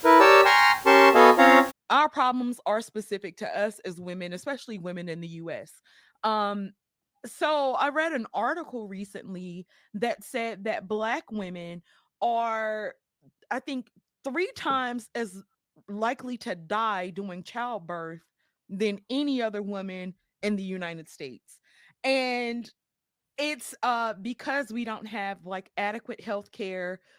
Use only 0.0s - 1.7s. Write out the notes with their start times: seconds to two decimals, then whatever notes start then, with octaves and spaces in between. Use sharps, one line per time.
0.05 E4 A#4 B4
0.20 G4 A#4 C#5 D5 A5 E6
0.45 G5 G#5 A#5 C6 C#6 F6
0.86 C#4 G4 A#4 A5 C6 C#6
1.15 B3 F#4 A4 D#5 F5 G#5
1.38 C4 C#4 F4 C#5 F5 A#5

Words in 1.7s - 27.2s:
our problems are specific to us as women, especially women in the US. Um, so I read an article recently that said that Black women are, I think, three times as likely to die during childbirth than any other woman in the United States. And it's uh because we don't have like adequate health care